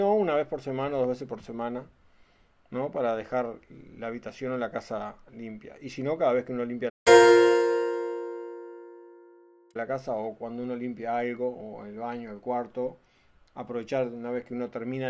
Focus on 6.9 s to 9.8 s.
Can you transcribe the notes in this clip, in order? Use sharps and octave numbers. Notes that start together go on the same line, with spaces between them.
F4 A#4 C5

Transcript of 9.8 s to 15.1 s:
la casa o cuando uno limpia algo, o el baño, el cuarto, aprovechar una vez que uno termina